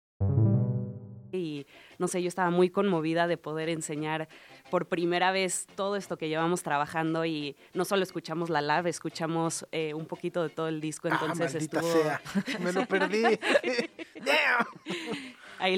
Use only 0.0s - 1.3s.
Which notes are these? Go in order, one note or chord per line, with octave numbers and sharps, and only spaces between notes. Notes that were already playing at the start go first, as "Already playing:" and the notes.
G2
C#3
A2
G3
B2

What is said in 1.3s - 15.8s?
y no sé, yo estaba muy conmovida de poder enseñar por primera vez todo esto que llevamos trabajando y no solo escuchamos la lab, escuchamos eh, un poquito de todo el disco, entonces ah, estuvo... sea. Me lo perdí. Damn. Ahí